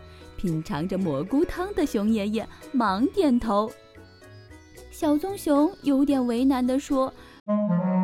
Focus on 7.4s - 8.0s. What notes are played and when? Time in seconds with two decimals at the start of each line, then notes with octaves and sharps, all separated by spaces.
7.48 G#3
7.68 F3
7.78 F#3